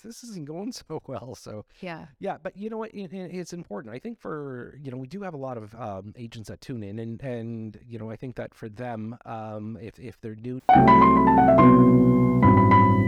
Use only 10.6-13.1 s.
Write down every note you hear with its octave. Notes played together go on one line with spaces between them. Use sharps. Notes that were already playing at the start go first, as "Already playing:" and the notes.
F#5
C2 C3 F#3 A3 G5
B5
C6
B5
A5
F#5
E5
C2 B2 F#3 B3 C6
A1 G2 F#3 C4 B5
B5
B5